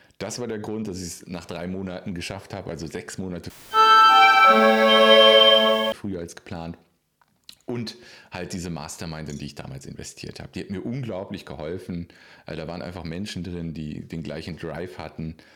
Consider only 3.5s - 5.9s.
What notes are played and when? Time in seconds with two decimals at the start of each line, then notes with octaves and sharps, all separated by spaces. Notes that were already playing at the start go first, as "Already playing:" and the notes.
3.74 A4 E6 G6
4.10 G5
4.47 A3 C#5
4.88 G7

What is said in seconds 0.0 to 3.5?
Das war der Grund, dass ich es nach drei Monaten geschafft habe, also sechs Monate